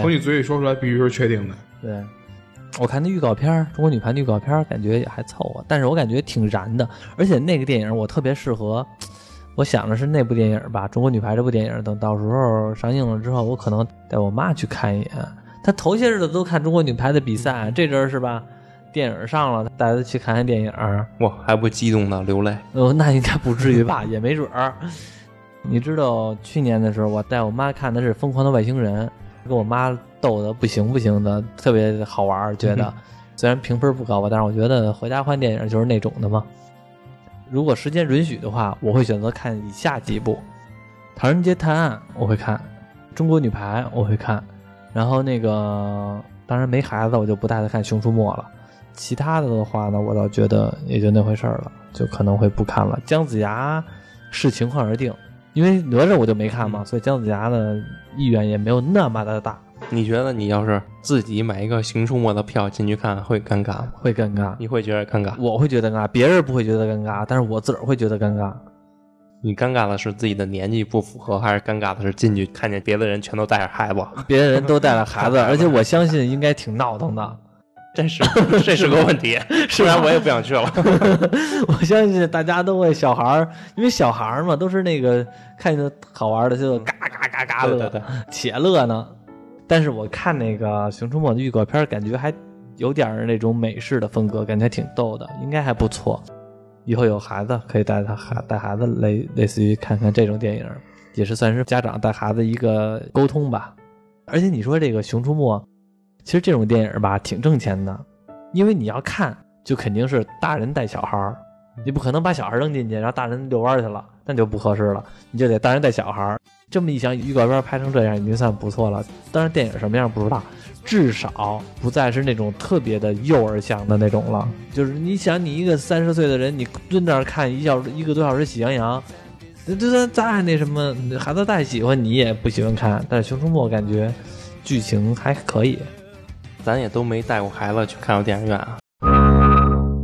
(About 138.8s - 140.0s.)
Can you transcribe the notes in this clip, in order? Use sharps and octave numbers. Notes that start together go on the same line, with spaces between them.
C#2 D#6